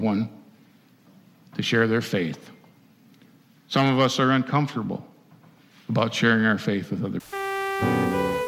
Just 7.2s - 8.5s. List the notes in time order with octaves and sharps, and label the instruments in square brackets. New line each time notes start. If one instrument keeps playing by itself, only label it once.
[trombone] G4
[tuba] F#2 [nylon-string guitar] A#2 D3 [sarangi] B3
[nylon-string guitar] D2 [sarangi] B4